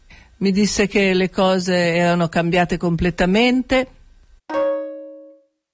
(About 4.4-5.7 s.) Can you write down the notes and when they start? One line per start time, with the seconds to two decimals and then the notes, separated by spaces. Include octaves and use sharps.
4.50 D#4 C#5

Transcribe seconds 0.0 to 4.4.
Mi disse che le cose erano cambiate completamente